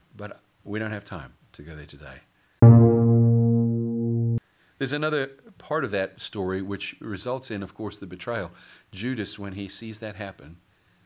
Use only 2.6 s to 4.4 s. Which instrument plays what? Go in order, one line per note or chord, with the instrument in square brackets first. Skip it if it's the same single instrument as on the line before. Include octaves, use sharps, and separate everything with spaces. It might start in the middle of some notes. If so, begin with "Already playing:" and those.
[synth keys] A#2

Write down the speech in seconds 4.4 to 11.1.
There's another part of that story which results in, of course, the betrayal. Judas, when he sees that happen,